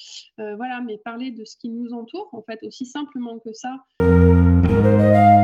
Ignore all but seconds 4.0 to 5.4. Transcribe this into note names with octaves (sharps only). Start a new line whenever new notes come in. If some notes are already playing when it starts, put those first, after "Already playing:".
Already playing: F2 A#4
F2
G#2 A#4
C5
D#5
F5